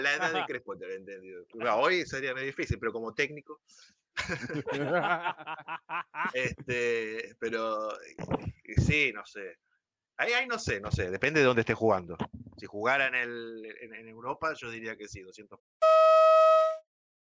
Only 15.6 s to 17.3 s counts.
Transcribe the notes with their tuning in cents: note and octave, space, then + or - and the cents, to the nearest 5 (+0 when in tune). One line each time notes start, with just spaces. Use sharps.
D#5 +45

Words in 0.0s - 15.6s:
la edad de. Crespo, te lo he entendido. Bueno, hoy sería muy difícil, pero como técnico, este, pero eh, sí, no sé. Ahí, ahí no sé, no sé, depende de dónde esté jugando. Si jugara en, el, en, en Europa, yo diría que sí, 200